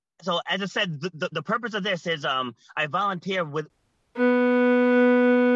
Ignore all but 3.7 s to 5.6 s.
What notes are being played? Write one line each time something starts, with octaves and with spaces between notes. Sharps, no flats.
B3